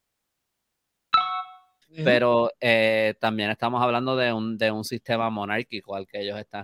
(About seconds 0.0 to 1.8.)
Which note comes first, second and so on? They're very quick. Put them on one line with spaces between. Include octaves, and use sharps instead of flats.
E6 F#5 C#6